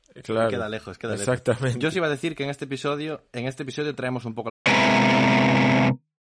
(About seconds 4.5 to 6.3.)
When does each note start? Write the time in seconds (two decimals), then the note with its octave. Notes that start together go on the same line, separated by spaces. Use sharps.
4.67 C3 G#3 B3 E4 A#4 B4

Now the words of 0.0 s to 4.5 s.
Claro, Queda lejos, queda lejos. Exactamente. Yo os iba a decir que en este episodio, en este episodio traemos un poco